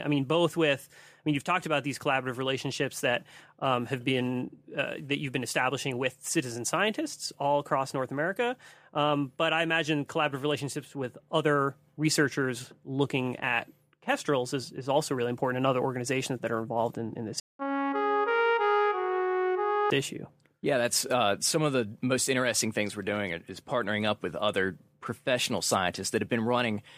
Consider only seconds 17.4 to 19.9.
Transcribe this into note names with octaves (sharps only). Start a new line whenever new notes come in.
C#4
G#4
A#4
G#4
F#4
G#4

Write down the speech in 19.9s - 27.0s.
issue. Yeah, that's uh, some of the most interesting things we're doing is partnering up with other professional scientists that have been running